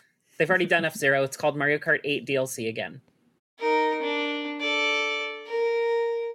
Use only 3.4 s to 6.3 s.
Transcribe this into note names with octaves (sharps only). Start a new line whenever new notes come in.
D#4 A#4
D4
A4 D5
A#4